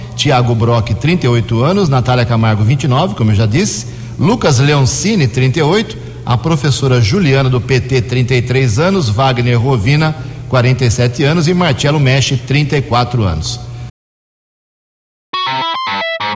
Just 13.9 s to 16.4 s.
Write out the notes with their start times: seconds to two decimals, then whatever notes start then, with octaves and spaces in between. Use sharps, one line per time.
15.34 F#4
15.46 C3
15.61 E4
15.75 C6
15.87 G2
16.01 E5
16.20 G#2